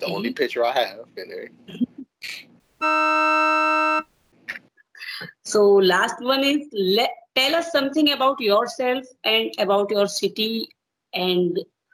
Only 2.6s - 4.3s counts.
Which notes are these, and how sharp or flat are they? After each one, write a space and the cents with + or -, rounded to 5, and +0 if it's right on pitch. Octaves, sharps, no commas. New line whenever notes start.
D#4 +0 E6 +15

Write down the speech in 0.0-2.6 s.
the only picture I have in there.